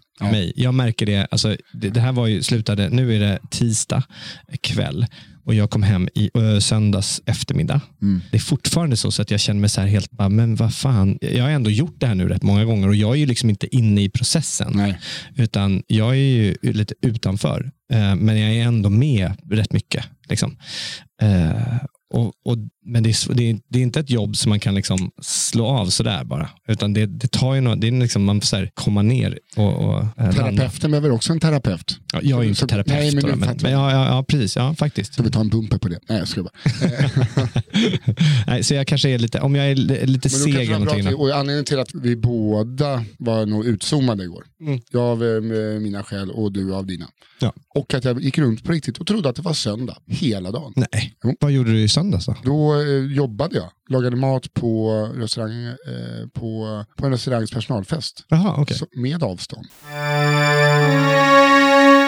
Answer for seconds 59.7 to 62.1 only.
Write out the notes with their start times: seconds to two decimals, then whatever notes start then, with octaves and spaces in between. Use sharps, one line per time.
59.81 D3 A6 D7
60.76 C#4 C#5 A#6